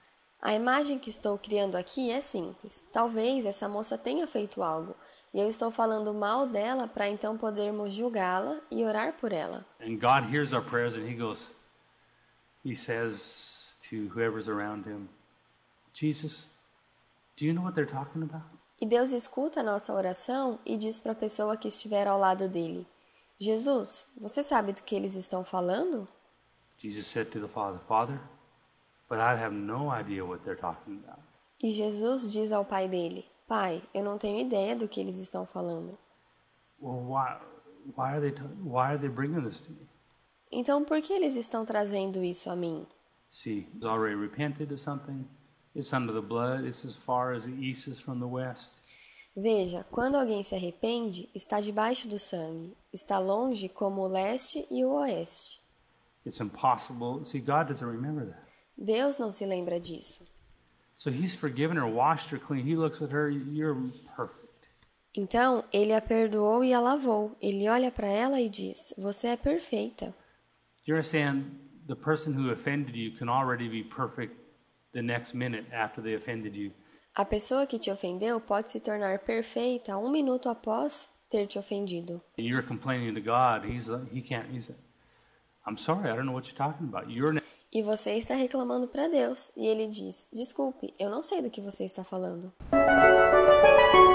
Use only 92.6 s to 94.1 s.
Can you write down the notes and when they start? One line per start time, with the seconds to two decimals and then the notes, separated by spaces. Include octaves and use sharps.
92.73 C#4 E5
92.88 F#5
92.98 E5
93.02 F#4 A4 C#5 F#5
93.18 E5
93.33 F#4 D5
93.48 D5
93.63 A4 C#5 G#5
93.78 B5
93.94 F#4 C#6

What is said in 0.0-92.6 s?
A imagem que estou criando aqui é simples. Talvez essa moça tenha feito algo e eu estou falando mal dela para então podermos julgá-la e orar por ela. And God hears our prayers, and He goes, He says to whoever's around Him, Jesus, do you know what they're talking about? E Deus escuta a nossa oração e diz para a pessoa que estiver ao lado dele: Jesus, você sabe do que eles estão falando? Jesus said to the Father, Father, but I have no idea what they're talking about. E Jesus diz ao pai dele: Pai, eu não tenho ideia do que eles estão falando. Well, why, why are they, why are they bringing this to me? Então por que eles estão trazendo isso a mim? See, he's already repented of something. It's under the blood. It's as far as the east is from the west. Veja, quando alguém se arrepende, está debaixo do sangue, está longe como o leste e o oeste. It's impossible. See, God doesn't remember that. Deus não se lembra disso. So he's forgiven her, washed her clean. He looks at her, you're perfect. Então ele a perdoou e a lavou. Ele olha para ela e diz: Você é perfeita. You understand? The person who offended you can already be perfect the next minute after they offended you. A pessoa que te ofendeu pode se tornar perfeita um minuto após ter te ofendido. And you're complaining to God. He's he can't. He's. I'm sorry. I don't know what you're talking about. You're. E você está reclamando para Deus. E ele diz: Desculpe, eu não sei do que você está falando.